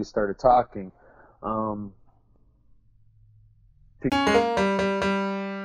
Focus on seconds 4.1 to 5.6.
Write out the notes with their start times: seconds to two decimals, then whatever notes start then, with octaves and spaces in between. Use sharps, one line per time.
4.12 C#4
4.27 G#3
4.34 A#3
4.57 G3
4.79 G3
5.02 G3